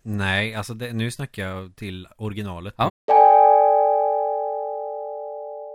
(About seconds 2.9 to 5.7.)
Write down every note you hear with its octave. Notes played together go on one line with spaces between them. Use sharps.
A4 D5 G5 G#5